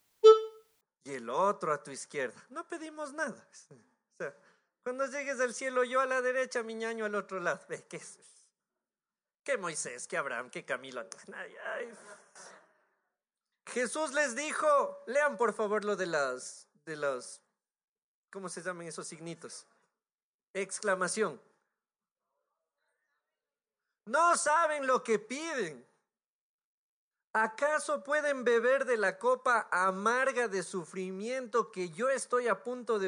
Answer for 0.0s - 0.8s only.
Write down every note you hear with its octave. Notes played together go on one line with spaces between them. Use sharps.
A4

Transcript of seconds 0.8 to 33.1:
y el otro a tu izquierda. No pedimos nada. Cuando llegues al cielo, yo a la derecha, mi ñaño al otro lado. Ve, ¿qué es? ¿Qué Moisés? ¿Qué Abraham? ¿Qué Camilo? Jesús les dijo, lean por favor lo de las, de los, ¿cómo se llaman esos signitos? Exclamación. No saben lo que piden. ¿Acaso pueden beber de la copa amarga de sufrimiento que yo estoy a punto de